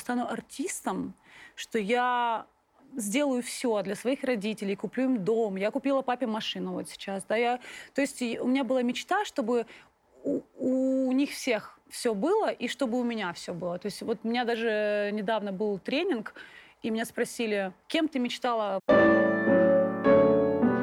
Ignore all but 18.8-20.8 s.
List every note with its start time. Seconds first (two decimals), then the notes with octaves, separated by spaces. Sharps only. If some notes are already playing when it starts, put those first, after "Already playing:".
18.88 A2 E3 G3 C#4 D5
19.47 A2 F#3 C#4
20.04 F#2 D3 A3 C#4 C#5
20.62 B2 G3 B3